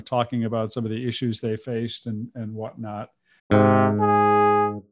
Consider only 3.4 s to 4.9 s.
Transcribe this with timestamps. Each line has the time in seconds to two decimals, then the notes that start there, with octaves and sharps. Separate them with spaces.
3.51 G#2 C3
4.01 G#4